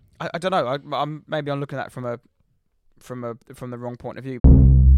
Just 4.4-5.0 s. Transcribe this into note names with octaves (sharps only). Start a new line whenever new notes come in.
C2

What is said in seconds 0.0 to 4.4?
I, I don't know. I, I'm maybe I'm looking at it from a from a from the wrong point of view.